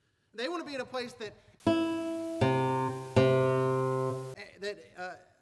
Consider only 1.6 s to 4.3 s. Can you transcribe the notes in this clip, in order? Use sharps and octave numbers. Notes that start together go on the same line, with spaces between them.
E4
C3
C3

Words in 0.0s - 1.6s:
They want to be in a place that,